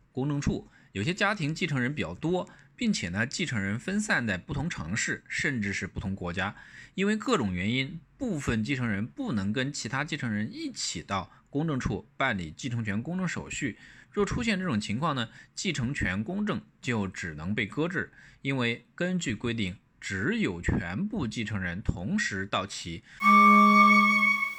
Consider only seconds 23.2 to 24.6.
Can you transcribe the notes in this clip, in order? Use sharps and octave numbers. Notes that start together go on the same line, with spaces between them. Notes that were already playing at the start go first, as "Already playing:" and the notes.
G#3 C#6 D6